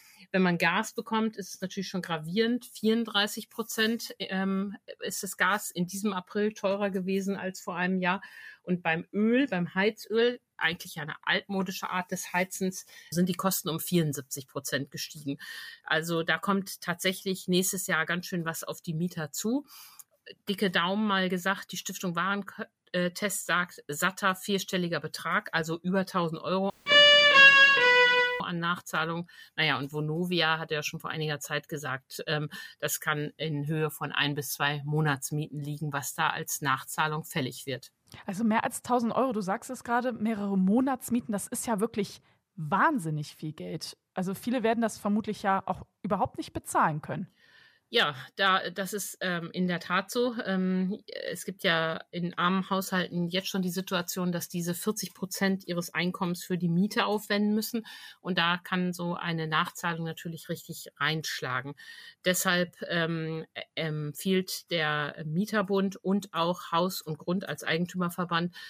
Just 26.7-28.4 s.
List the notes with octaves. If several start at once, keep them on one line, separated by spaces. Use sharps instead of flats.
D5
C#5
B4